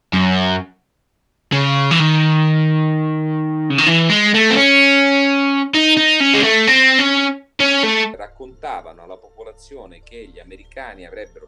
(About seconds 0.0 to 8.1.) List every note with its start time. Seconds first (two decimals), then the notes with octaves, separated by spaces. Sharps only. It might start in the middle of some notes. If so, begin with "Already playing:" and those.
0.13 F#2
1.53 C#3
1.91 E3
2.00 D#3
3.70 C#3
3.78 D#3
3.86 E3
4.10 G#3
4.34 A3
4.50 C4
4.56 C#4
5.74 D#4
5.97 D#4
6.20 C#4
6.34 G#3
6.43 A3
6.67 C4
6.99 C#4
7.60 C#4
7.84 A3